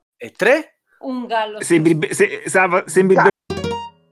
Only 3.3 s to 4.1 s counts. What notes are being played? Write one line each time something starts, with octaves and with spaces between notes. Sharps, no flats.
G4
C#5
A#4
A#5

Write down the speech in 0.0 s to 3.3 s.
E tre. Un gallo Sembri, Be- se- Sava- sembri Caro.